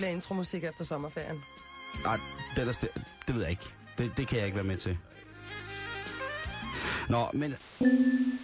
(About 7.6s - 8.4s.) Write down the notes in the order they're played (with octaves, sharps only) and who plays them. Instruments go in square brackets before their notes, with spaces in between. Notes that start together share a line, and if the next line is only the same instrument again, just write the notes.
[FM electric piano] B3 C4 A6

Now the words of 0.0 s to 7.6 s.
bliver intromusik efter sommerferien. Nej, det, er, det, det ved jeg ikke. Det, det kan jeg ikke være med til. Nå, men